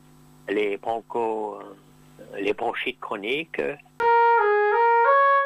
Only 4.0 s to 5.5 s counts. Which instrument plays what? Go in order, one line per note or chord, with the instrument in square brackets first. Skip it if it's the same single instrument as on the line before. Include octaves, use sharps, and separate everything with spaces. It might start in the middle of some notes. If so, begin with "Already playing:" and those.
Already playing: [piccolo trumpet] A#4
G#4
A#4
C#5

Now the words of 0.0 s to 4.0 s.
les bronchos, les bronchites chroniques,